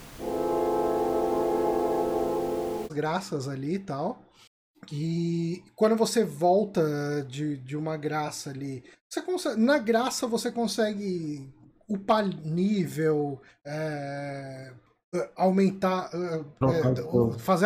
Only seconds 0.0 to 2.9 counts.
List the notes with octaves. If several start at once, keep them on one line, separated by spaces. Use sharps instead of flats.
E3 A3 C4 F4 G#4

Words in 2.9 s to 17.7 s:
graças ali e tal. E quando você volta de, de uma graça ali, você consegue, na graça você consegue upar nível, é, aumentar, uh, fazer